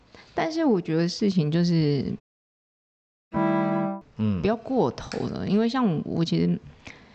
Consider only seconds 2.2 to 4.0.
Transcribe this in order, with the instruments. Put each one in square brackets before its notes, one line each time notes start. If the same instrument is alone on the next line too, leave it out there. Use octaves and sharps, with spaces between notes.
[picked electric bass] D#3 A3 [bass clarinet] G3 [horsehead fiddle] E4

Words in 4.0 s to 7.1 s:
嗯不要过头了，因为像我，我其实